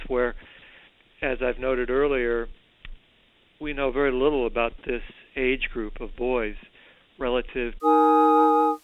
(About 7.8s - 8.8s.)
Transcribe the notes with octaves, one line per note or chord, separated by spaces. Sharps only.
D#4 A#4 G#5 D#6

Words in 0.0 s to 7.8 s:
where, as I've noted earlier, we know very little about this age group of boys relative